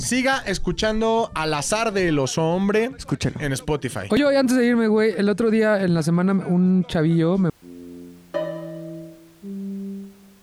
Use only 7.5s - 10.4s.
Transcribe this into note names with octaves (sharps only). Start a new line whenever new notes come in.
F2
E3 D5 D#5 B5
G3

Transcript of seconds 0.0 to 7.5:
Siga escuchando Al azar del oso hombre Escúchenlo. en Spotify. Oye, oye, antes de irme, güey, el otro día en la semana un chavillo me